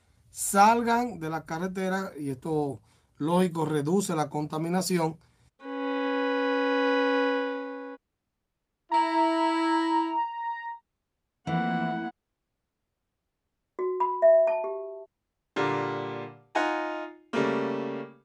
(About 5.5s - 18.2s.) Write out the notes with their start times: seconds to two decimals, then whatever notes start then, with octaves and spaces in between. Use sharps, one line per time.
5.65 C#4 B4
8.91 E4 A#5
11.47 F2 E3 F3 A3 A#3 E4 F#5
13.79 F#4
14.00 B5
14.22 E5
14.47 A5
14.64 G4
15.56 A#2 D3 G3 A#3
16.55 D#4 F4 F#5 G#5 A#5
17.33 C#3 G3 A3 A#3